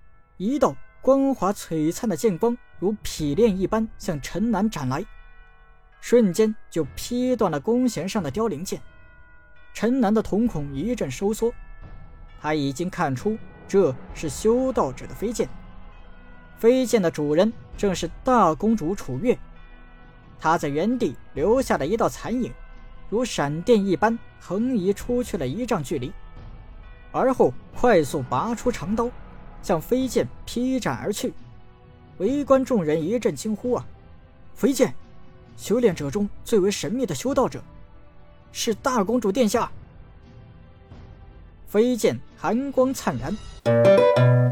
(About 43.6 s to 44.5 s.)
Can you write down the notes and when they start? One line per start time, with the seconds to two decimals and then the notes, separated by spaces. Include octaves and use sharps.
43.66 A#2
43.85 G3
43.97 B4
44.16 B2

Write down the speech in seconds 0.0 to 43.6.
一道光滑璀璨的剑光如劈炼一般向陈南斩来，瞬间就劈断了弓弦上的凋零剑。陈南的瞳孔一阵收缩，他已经看出这是修道者的飞剑，飞剑的主人正是大公主楚月。他在原地留下了一道残影，如闪电一般横移出去了一丈距离。而后快速拔出长刀，向飞剑劈斩而去。围观众人一阵惊呼：“啊！飞剑，修炼者中最为神秘的修道者，是大公主殿下！”飞剑寒光灿然，